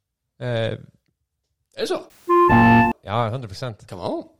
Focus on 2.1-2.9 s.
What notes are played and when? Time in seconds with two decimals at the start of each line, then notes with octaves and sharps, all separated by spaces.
2.29 F4
2.49 F#1 A#2 A5